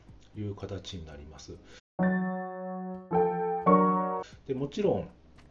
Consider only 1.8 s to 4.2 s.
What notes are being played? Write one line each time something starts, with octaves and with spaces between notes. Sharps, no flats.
F#3 A6
F3 A4 G5
F#3 D4 A#4 A#5 C#6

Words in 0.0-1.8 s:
いう形になります。